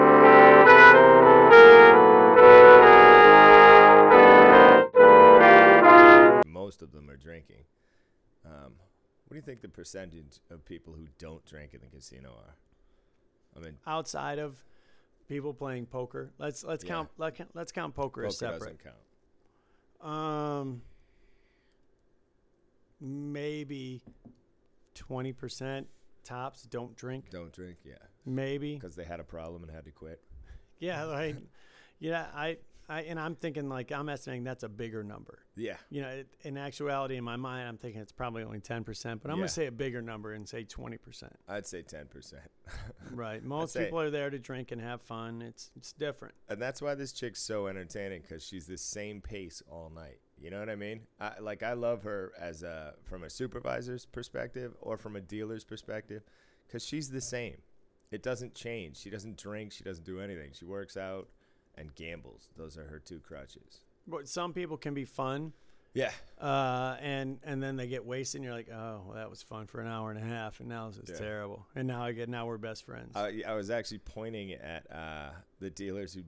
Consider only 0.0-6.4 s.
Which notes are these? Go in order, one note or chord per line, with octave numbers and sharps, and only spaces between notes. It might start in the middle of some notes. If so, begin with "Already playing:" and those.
Already playing: D2 D3 G3 C4
G4 A4
E2 C3 E3 A4 B4
A#4 C5
A4 B4
B1 A2 F#3 A#3 G#4 A#4
A4 B4
C2 B2 F#3 A4 B4
G#4 A#4
G#1 G#2 D#3
A1 G2 D#3 G3 B3 A4 B4
A#4 C5
G#2 E3 G3 A#3 A4 B4
F4 G4
C#2 B2 G#3 D#4 F4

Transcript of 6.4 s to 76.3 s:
most of them are drinking. Um, what do you think the percentage of people who don't drink in the casino are? I mean, outside of people playing poker. Let's let's Yeah. count let, let's count poker, poker as separate. doesn't count. Um, maybe twenty percent tops don't drink. Don't drink, yeah, Maybe because they had a problem and had to quit. yeah, like yeah. I I and I'm thinking like I'm estimating that's a bigger number. Yeah, You know, it, in actuality, in my mind, I'm thinking it's probably only ten percent, but I'm Yeah. gonna say a bigger number and say twenty percent. I'd say ten percent. Right. Most people are there to drink and have fun. It's it's different. and that's why this chick's so entertaining because she's the same pace all night. You know what I mean? I, like I love her as a from a supervisor's perspective or from a dealer's perspective because she's the same. It doesn't change. She doesn't drink. She doesn't do anything. She works out and gambles. Those are her two crutches. But some people can be fun. Yeah, uh, and and then they get wasted, and you're like, oh, well, that was fun for an hour and a half, and now this is Yeah. terrible. And now I get now we're best friends. I, I was actually pointing at uh, the dealers who